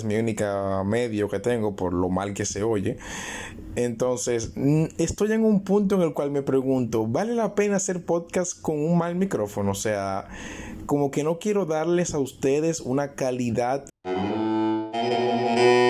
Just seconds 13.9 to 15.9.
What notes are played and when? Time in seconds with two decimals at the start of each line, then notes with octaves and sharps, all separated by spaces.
14.05 F#2
14.15 G2
14.23 G#2
14.31 A2
14.93 A#2
15.02 B2
15.11 A#2
15.18 B2
15.26 A#2
15.35 B2
15.43 A#2
15.56 B2